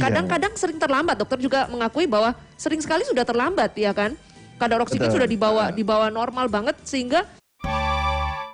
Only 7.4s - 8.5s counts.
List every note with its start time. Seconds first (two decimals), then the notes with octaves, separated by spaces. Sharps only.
7.64 D2 C#5 G5 A5 B5 D6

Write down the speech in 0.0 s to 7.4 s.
kadang-kadang sering terlambat. Dokter juga mengakui bahwa sering sekali sudah terlambat, ya kan? Kadar oksigen Betul. sudah dibawa Ah. dibawa normal banget sehingga